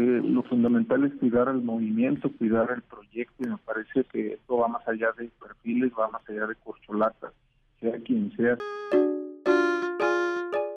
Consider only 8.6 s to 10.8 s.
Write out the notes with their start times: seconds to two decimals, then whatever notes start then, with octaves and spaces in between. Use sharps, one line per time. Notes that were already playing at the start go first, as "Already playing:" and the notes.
Already playing: G#4
8.92 D4 F#4 D5
9.46 D4 F4 F#4 D5
10.00 F4 G#4 D5 G#5
10.53 G#4 D5 G#5